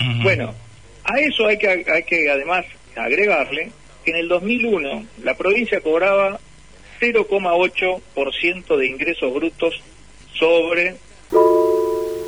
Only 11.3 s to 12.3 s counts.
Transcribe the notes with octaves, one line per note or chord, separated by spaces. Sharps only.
F4 F#4 A4 D#5 B5